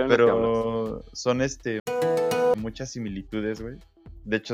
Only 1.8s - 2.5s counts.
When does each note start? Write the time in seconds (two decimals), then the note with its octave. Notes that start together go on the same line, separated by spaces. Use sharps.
1.87 B3
2.02 E3
2.17 A4
2.31 B3